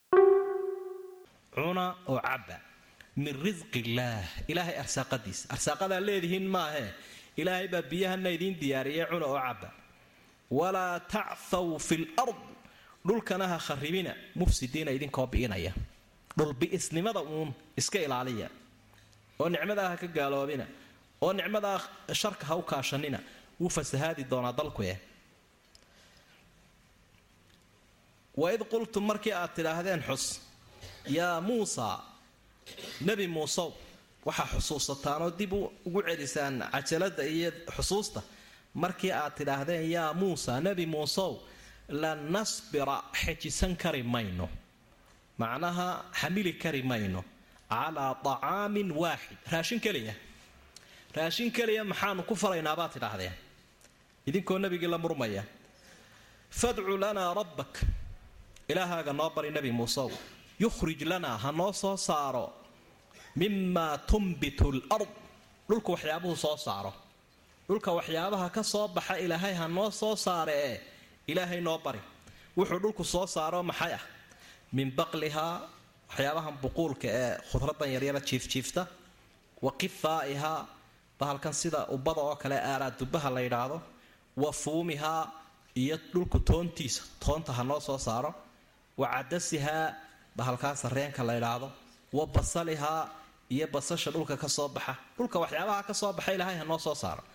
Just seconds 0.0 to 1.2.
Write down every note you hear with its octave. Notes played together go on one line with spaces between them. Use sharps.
F#4 G4